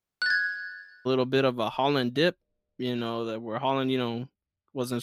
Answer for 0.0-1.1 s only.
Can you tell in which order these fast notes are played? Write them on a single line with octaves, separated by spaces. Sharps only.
F#6 A6 G#6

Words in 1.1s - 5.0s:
little bit of a Haaland dip? You know that where Haaland, you know, wasn't